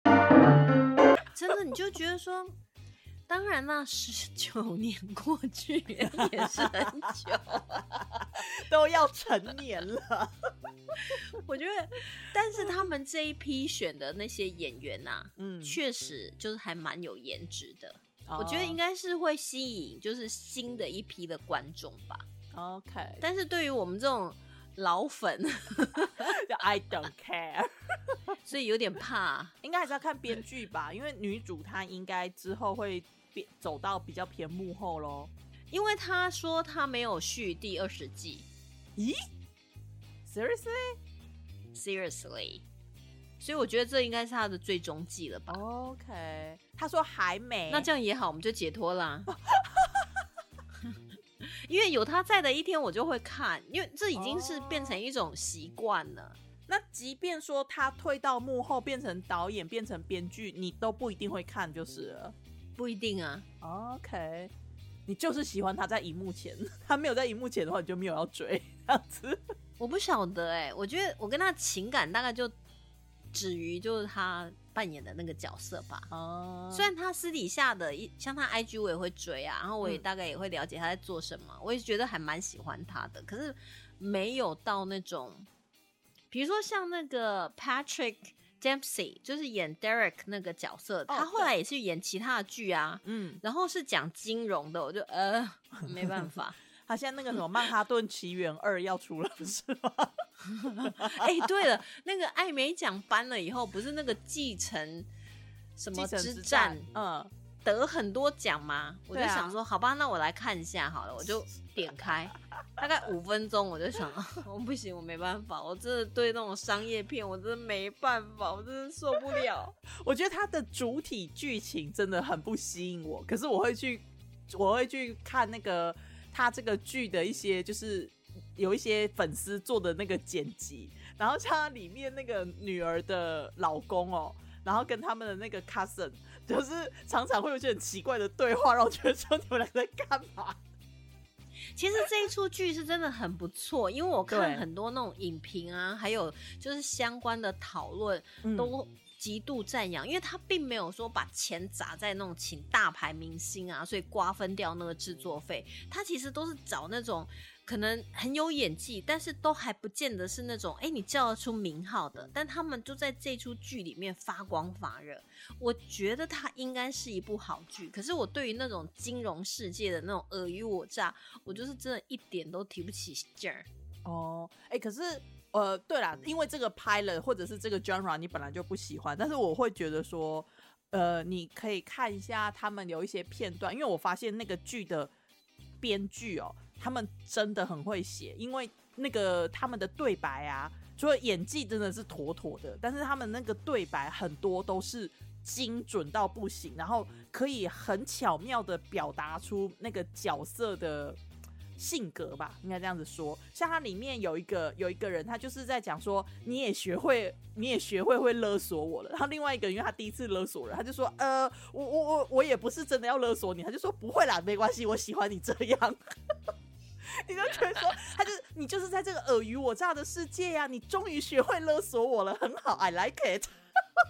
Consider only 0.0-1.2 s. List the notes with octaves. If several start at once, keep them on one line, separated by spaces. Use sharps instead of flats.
G2 D4 A#4 F5
D#3 E3 B3 C4 D4 D#4
D3
C4
C#4 D4 F4 G4 A4 C5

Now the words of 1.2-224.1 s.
真的，你就觉得说，当然啦，十九年过去也是很久。都要成年了。我觉得，但是他们这一批选的那些演员呐、嗯确实就是还蛮有颜值的。哦我觉得应该是会吸引就是新的一批的观众吧。OK，但是对于我们这种 老粉，就 I don't care，所以有点怕。应该还是要看编剧吧，因为女主她应该之后会变走到比较偏幕后喽。因为她说她没有续第二十季咦？Seriously？所以我觉得这应该是他的最终季了吧。OK，他说还没，那这样也好，我们就解脱啦。因为有他在的一天，我就会看，因为这已经是变成一种习惯了。那即便说他退到幕后变成导演、变成编剧，你都不一定会看就是了。不一定啊，OK，你就是喜欢他在荧幕前，他没有在荧幕前的话，你就没有要追这样子。我不晓得哎、我觉得我跟他情感大概就止于就是他扮演的那个角色吧。哦虽然他私底下的一像他 IG 我也会追啊，然后我也嗯大概也会了解他在做什么，我也觉得还蛮喜欢他的，可是 没有到那种，比如说像那个 Patrick Dempsey，就是演 Derek 那个角色，他后来也是演其他的剧啊，嗯，然后是讲金融的，我就呃 没办法。他现在那个什么《曼哈顿奇缘二》要出了，不是吗？哎、对了，那个艾美奖颁了以后，不是那个继承什么之之战嗯，得很多奖吗？我就想说，好吧，那我来看一下好了，我就点开，大概五分钟，我就想，啊 我不行，我没办法，我真的对那种商业片，我真的没办法，我真的受不了。我觉得它的主体剧情真的很不吸引我，可是我会去，我会去看那个他这个剧的一些，就是有一些粉丝做的那个剪辑，然后像它里面那个女儿的老公哦。然后跟他们的那个 cousin，就是常常会有一些很奇怪的对话，让我觉得说 你们两个在干嘛？其实这一出剧是真的很不错，因为我看很多那种影评啊，还有就是相关的讨论，嗯都极度赞扬，因为他并没有说把钱砸在那种请大牌明星啊，所以瓜分掉那个制作费。他其实都是找那种可能很有演技，但是都还不见得是那种哎你叫得出名号的，但他们就在这出剧里面发光发热。我觉得它应该是一部好剧，可是我对于那种金融世界的那种尔虞我诈，我就是真的一点都提不起劲儿。哦，哎，可是 呃，对啦，因为这个拍了或者是这个 genre 你本来就不喜欢，但是我会觉得说，呃，你可以看一下他们有一些片段，因为我发现那个剧的编剧哦，他们真的很会写，因为那个他们的对白啊，除了演技真的是妥妥的，但是他们那个对白很多都是。精准到不行，然后可以很巧妙的表达出那个角色的性格吧，应该这样子说。像它里面有一个有一个人，他就是在讲说，你也学会，你也学会会勒索我了。然后另外一个，因为他第一次勒索人，他就说，呃，我我我我也不是真的要勒索你，他就说不会啦，没关系，我喜欢你这样。你就觉得说，他就你就是在这个尔虞我诈的世界呀、你终于学会勒索我了，很好，I like it，